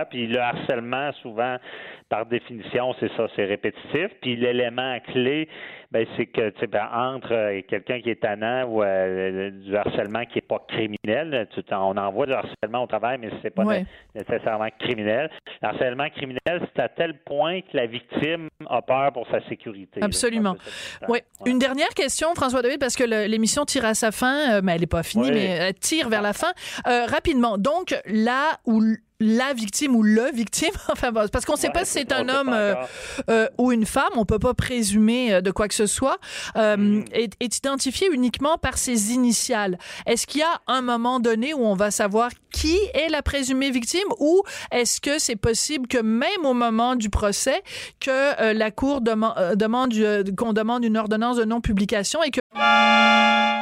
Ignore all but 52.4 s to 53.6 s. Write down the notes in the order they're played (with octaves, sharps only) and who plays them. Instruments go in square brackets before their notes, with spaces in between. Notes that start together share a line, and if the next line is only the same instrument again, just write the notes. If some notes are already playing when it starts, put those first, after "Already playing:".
[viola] A3 G#5 [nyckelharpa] D5 F5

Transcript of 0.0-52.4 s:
Puis le harcèlement, souvent, par définition, c'est ça, c'est répétitif. Puis l'élément clé, ben c'est que tu sais, ben, entre euh, quelqu'un qui est tannant ou euh, du harcèlement qui est pas criminel, tu on envoie du harcèlement au travail, mais c'est pas Ouais. nécessairement criminel. Le harcèlement criminel, c'est à tel point que la victime a peur pour sa sécurité. Absolument. Oui. Une dernière question, François David, parce que l'émission tire à sa fin, euh, mais elle n'est pas finie, mais elle tire vers la fin. Euh, rapidement, donc là où la victime ou le victime, enfin parce qu'on ne sait Ouais, pas si c'est un homme euh, euh, ou une femme, on peut pas présumer euh, de quoi que ce soit, euh, Mm. est, est identifié uniquement par ses initiales. Est-ce qu'il y a un moment donné où on va savoir qui est la présumée victime ou est-ce que c'est possible que même au moment du procès, que euh, la Cour deman- euh, demande euh, qu'on demande une ordonnance de non-publication et que